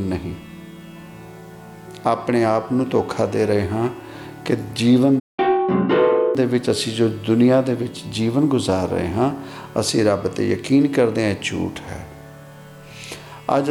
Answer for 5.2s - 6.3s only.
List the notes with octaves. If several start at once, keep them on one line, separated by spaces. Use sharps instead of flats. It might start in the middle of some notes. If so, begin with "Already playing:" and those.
F#4 F5 G5
F#2 C3 G#3
F4 F#4 A4 B4 D#5